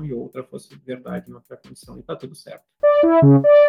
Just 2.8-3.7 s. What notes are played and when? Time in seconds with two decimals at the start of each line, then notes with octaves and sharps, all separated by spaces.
2.83 D5
3.03 E4
3.22 C#3
3.44 D5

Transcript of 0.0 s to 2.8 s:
e outra fosse verdade em outra condição, e está tudo certo.